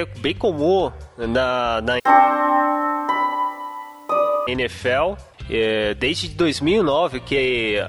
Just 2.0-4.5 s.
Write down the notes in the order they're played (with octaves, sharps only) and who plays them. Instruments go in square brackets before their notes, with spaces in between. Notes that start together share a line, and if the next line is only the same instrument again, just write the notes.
[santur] C4 D4 A5 C#6
B5
D5 D#6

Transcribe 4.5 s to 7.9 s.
NFL. É, desde 2009 que